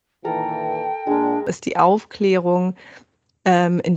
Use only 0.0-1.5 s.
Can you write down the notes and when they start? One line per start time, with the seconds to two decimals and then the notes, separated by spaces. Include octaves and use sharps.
0.25 A#2 D#3 E3 A4 A#4 G5 A#5
1.07 A#2 G#3 D4 A#4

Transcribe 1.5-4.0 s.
ist die Aufklärung ähm, in